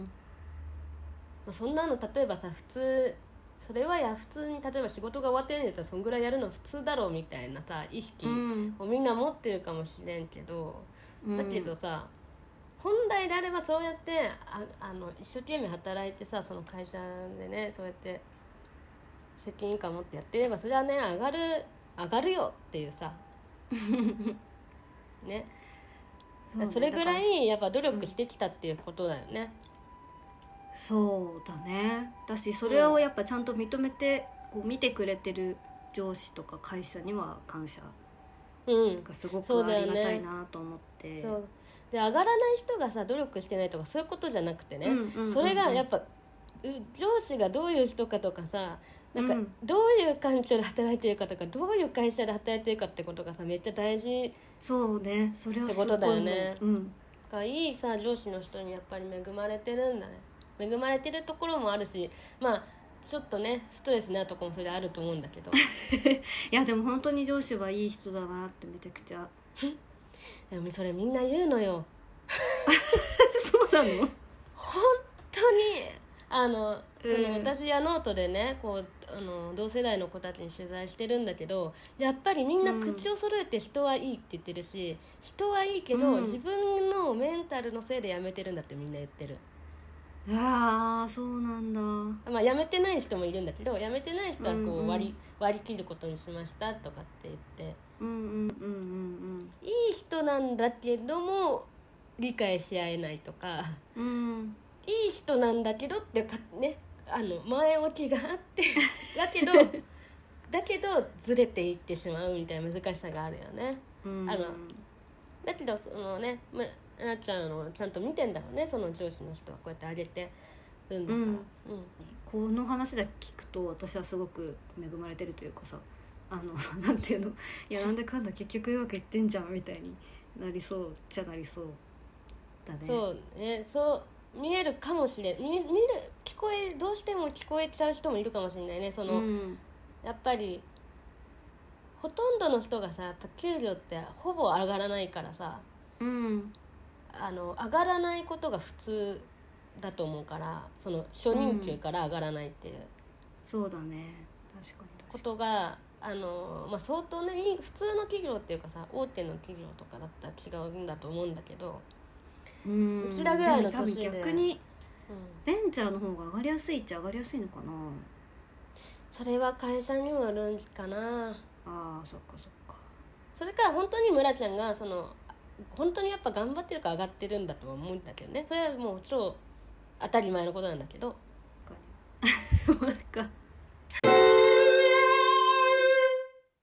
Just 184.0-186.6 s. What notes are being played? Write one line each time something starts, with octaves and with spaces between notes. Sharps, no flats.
F#4 A4 C5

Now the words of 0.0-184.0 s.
そんなの例えばさ普通それはや普通に例えば仕事が終わってるんだったらそんぐらいやるの普通だろうみたいなさ意識うん。をみんな持ってるかもしれんけど、うん。だけどさ本来であればそうやってああの一生懸命働いてさその会社でねそうやって責任感持ってやってればそれはね上がる上がるよっていうさ。ね。うね。それぐらいやっぱ努力してきたっていうことだよね。そうだね。だしそれをやっぱちゃんと認めてこう見てくれてる上司とか会社には感謝。うん、がすごくそうありがたいなと思って。そう。で上がらない人がさ努力してないとかそういうことじゃなくてね、うんうんうんうん。それがやっぱう上司がどういう人かとかさなんかうん。どういう環境で働いてるかとかどういう会社で働いてるかってことがさめっちゃ大事そうね。それはすごいってことだよね。思う。うん。がいいさ上司の人にやっぱり恵まれてるんだね。恵まれてるところもあるしまあちょっとねストレスなとこもそれあると思うんだけど。いやでも本当に上司はいい人だなってめちゃくちゃ。でもそれみんな言うのよ。そうなの？本当に。あのその、うん。私はノートでねこうあの同世代の子たちに取材してるんだけどやっぱりみんな口を揃えて人はいいって言ってるし、人はいいけど、うん。自分のメンタルのせいで辞めてるんだってみんな言ってる、ああそうなんだ。まあ、辞めてない人もいるんだけど辞めてない人はこうんううん。割り,、切ることにしましたとかって言って。うんうんうんうん。いい人なんだけども理解し合えないとかうん。いい人なんだけどってかねあの前置きがあってだけどだけどずれていってしまうみたいな難しさがあるよね。うん。あのだけどそのねむなっちゃんのちゃんと見てんだろうねその上司の人はこうやってあげてるんだか。ら、うん。うん。この話だけ聞くと私はすごく恵まれてるというかさあの なんていうの？いやなんでかんだ結局うまくいってんじゃんみたいになりそうじゃなりそうだね。そうねそう見えるかもしれん。見見る聞こえどうしても聞こえちゃう人もいるかもしれないね。その、んやっぱりほとんどの人がさやっぱ給料ってほぼ上がらないからさうん。あの上がらないことが普通だと思うからその初任給から上がらないっていう。そうだね。確かにことが、あのまあ、相当ね普通の企業っていうかさ大手の企業とかだったら違うんだと思うんだけど、にうん。うちらぐらいので。も多分年で逆にうん、ベンチャーの方が上がりやすいっちゃ上がりやすいのかな。それは会社にもよるんかな。あーそっかそっか。それから本当に村ちゃんがその本当にやっぱ頑張ってるから上がってるんだとは思うんだけどね。それはもう超当たり前のことなんだけど。なんか